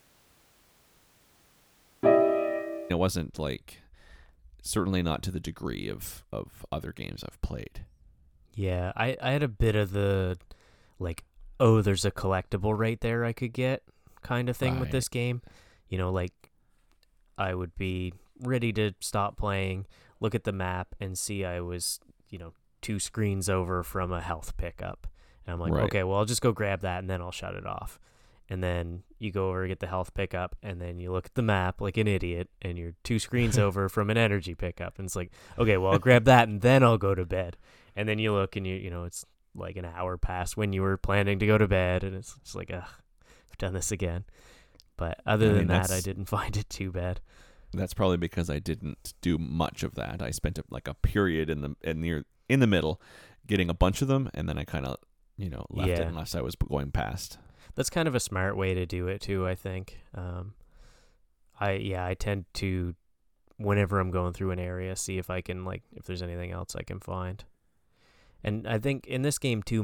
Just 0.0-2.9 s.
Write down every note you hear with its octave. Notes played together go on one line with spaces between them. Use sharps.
E4 G4 D5 D#5